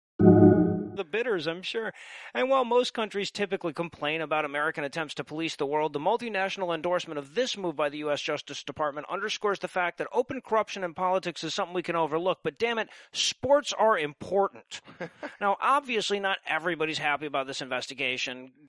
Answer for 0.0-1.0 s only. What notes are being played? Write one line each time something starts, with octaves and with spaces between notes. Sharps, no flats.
G#2 F3 G#3 D#4 F#4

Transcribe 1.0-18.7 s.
the bidders, I'm sure. And while most countries typically complain about American attempts to police the world, the multinational endorsement of this move by the U.S. Justice Department underscores the fact that open corruption in politics is something we can overlook. But damn it, sports are important. now, obviously, not everybody's happy about this investigation.